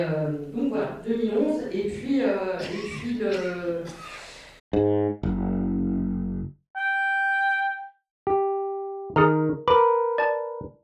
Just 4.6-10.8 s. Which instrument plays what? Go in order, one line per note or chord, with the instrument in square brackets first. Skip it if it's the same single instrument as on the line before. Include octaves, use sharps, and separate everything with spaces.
[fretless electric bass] G#2
F#1
[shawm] G5
[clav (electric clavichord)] G4
[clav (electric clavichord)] D#3 [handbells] G#4 A#4 A#5
[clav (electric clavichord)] A#4 B4 [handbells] B5 D6
[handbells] D5 A5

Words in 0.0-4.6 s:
euh, donc voilà, 2011, et puis, euh, et puis le.